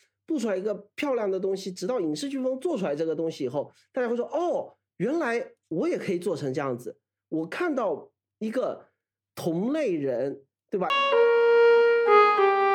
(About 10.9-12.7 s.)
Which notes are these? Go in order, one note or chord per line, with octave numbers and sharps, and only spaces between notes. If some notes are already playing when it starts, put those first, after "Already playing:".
Already playing: C#5
A#4
G#4
G4